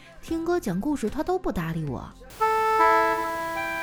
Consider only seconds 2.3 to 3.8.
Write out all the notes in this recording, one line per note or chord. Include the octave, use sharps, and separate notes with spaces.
A4
E4
E4
G5